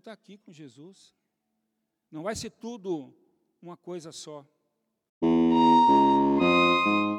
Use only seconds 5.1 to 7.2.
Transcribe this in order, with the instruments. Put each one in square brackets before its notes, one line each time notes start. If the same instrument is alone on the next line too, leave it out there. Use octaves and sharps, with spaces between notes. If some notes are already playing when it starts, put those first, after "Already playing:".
[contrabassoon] E2
[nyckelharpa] A#5
[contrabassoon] C#2
[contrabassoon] F2 [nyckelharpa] C6 D#6
[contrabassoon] G#2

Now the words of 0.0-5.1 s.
estar aqui com Jesus. Não vai ser tudo uma coisa só.